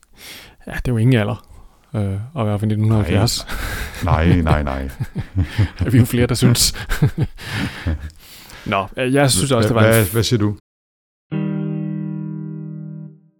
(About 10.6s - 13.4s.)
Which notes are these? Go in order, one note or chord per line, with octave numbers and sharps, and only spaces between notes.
D#3 G3